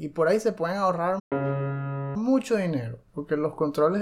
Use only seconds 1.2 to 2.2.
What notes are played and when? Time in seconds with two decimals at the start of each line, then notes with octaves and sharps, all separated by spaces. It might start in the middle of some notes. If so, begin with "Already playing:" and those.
1.32 C#3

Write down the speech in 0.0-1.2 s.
y por ahí se pueden ahorrar